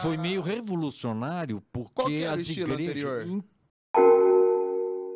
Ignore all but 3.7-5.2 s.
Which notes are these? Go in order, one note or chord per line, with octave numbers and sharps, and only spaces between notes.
C#4 F#4 A#4 G5 A5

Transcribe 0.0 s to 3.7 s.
Foi meio revolucionário porque Qual que era as estilo igrejas. anterior?